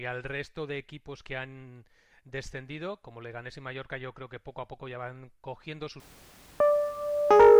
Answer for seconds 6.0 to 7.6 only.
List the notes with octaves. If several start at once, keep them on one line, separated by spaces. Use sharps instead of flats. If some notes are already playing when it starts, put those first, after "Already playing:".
D5
G#4
A#4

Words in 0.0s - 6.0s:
Y al resto de equipos que han descendido, como Leganés y Mallorca, yo creo que poco a poco ya van cogiendo su